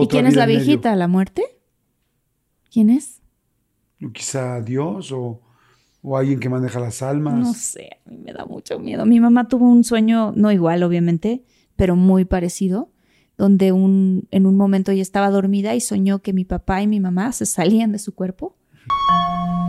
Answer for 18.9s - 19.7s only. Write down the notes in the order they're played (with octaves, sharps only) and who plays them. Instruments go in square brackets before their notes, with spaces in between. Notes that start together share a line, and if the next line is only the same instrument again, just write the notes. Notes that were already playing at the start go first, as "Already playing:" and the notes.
Already playing: [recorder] C#6
[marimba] F3